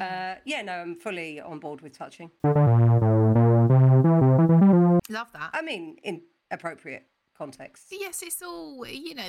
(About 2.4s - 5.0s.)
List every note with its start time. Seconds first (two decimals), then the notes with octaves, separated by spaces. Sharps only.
2.44 D3
2.55 D3
2.67 A#2
3.02 A2
3.35 A#2
3.70 C3
4.04 E3
4.21 C3
4.38 E3
4.49 E3
4.61 G3
4.73 F3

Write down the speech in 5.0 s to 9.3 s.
Love that. I mean, in appropriate contexts. Yes, it's all you know.